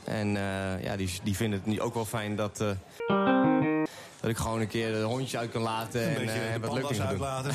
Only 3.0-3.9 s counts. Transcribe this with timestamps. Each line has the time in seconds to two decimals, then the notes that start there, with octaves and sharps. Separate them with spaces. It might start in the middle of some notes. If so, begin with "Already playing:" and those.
Already playing: A#4
3.10 G3
3.27 C4
3.44 D#3
3.62 D#3